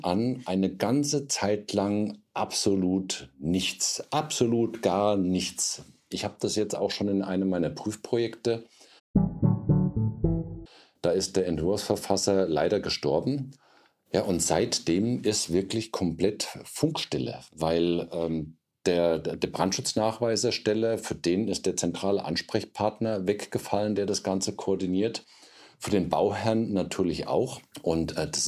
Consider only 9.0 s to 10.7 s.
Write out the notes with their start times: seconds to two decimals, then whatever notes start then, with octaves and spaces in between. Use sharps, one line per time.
9.15 A1 E3 G3
9.42 A2 D3 F#3
9.69 A1 D3 F#3
9.96 A2
10.24 G1 E3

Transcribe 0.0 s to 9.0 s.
an eine ganze Zeit lang absolut nichts, absolut gar nichts. Ich habe das jetzt auch schon in einem meiner Prüfprojekte.